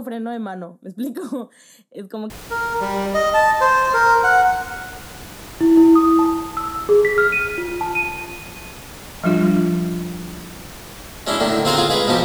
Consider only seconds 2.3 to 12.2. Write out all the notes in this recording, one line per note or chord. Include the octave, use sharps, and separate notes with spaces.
A#4
G3
D#5
A5
C5
A#4
F#5
E4
E4
D#6
A5
E6
G#4
B6
F6
D#7
F4
A5
D#7
F3 G3 D4 F4
G#3 C#4 D4 E4
A2 D3 D#3
C4 F4 G#4 C5 F#5 A#5
F4 G#4
G#3 G#4 B4
B2 F3 D#4 G4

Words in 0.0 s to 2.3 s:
freno de mano, ¿me explico? Es como